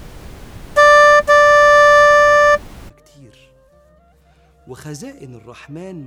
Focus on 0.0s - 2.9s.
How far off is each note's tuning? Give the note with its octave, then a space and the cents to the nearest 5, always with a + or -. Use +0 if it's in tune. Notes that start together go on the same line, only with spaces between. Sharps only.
D5 +5
D5 +0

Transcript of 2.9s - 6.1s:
كتير. وخزائن الرحمن